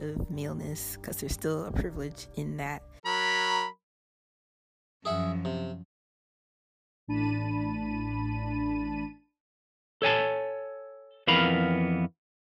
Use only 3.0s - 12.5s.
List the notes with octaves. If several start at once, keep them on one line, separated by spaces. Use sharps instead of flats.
F#3 A#4 B5
F#2 F3 G#4 E5 F#5
C3
A1 A2 D4 A5 B5 D#7
A4 C#5 G#5 A5
F2 E3 B3 A#4 F5 B5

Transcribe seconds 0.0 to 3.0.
of maleness, because there's still a privilege in that